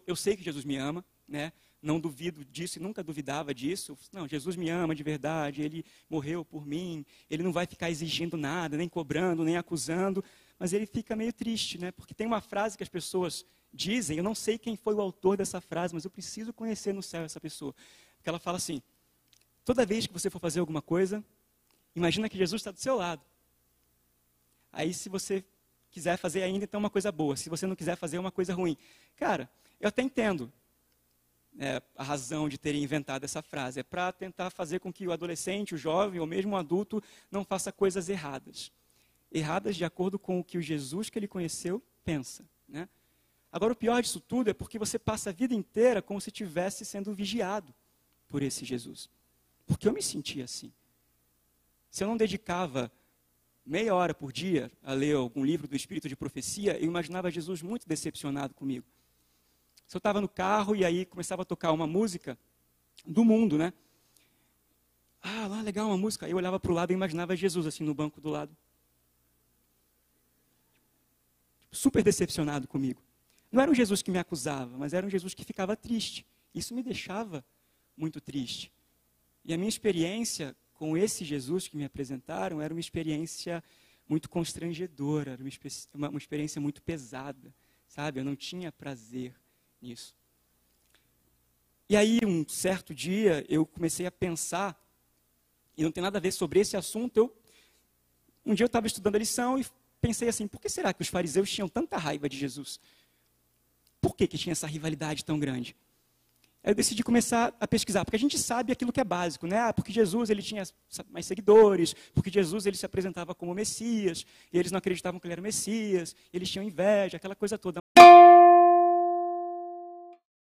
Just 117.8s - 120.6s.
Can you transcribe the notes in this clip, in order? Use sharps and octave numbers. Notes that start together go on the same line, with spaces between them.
F4 D6